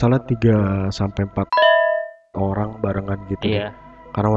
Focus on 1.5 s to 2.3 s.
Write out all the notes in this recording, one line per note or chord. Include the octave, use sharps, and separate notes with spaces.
D#5 E5 B5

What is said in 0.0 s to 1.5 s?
salah tiga sampai empat